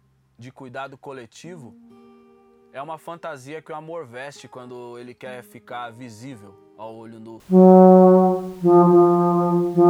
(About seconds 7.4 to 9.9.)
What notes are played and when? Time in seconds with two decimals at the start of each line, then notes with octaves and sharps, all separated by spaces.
7.50 F#3
8.62 F3
8.90 F3
9.75 F3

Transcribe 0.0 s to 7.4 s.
de cuidado coletivo é uma fantasia que o amor veste quando ele quer ficar visível ao olho nu,